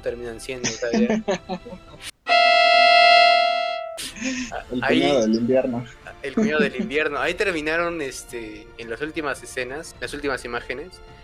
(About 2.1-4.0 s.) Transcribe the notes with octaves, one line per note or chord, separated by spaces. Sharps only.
E5 F5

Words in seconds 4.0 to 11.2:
cuñado del invierno. El cuñado del invierno. Ahí terminaron este, en las últimas escenas, las últimas imágenes.